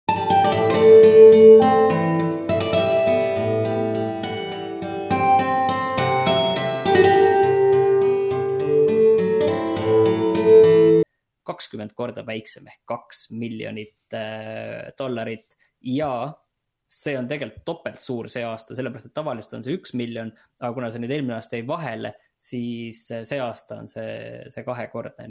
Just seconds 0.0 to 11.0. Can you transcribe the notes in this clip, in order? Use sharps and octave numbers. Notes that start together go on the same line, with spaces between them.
A5
G3
G5
A2 D5
E5
C5
A3 D5
A3
A3
C4
E3
E3
B2 E5
D5
G3 E5
B3
A2
G3
G3
E3 F#5
E3
G3
C4 G5
C4
C4
C3 F#5
F#3 E5
C3 E5
B3 G4
F#4
G4
C3
C3
C3
B3
C3
D3
A3
F#3
D4
C4 E4
A2
F#3
A3
E3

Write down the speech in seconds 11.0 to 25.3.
kakskümmend korda väiksem ehk kaks miljonit äh, dollarit. Ja see on tegelikult topelt suur see aasta, sellepärast et tavaliselt on see üks miljon, aga kuna see nüüd eelmine aasta jäi vahele, siis see aasta on see, see kahekordne,